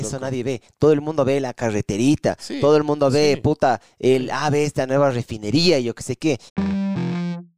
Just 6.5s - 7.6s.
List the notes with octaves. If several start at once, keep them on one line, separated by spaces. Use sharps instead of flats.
F2 G3
C3 F3